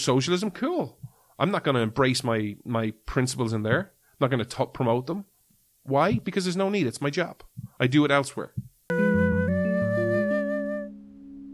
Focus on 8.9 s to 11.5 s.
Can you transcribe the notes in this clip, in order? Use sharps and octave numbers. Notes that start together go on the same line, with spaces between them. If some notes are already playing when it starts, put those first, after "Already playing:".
Already playing: F3 B4
G#3
F#2
F#2
F#3 D5
A3
A2
F4
G#3
C#4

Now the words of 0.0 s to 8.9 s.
socialism. Cool. I'm not going to embrace my my principles in there. I'm not going to promote them. Why? Because there's no need. It's my job. I do it elsewhere.